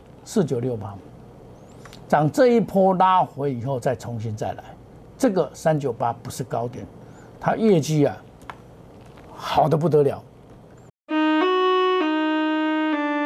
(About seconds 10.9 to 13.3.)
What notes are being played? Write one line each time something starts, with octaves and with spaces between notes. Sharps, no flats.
D#4
F#4
D#4
D4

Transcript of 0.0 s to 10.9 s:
四九六八，涨这一波拉回以后再重新再来，这个三九八不是高点，它业绩啊好的不得了，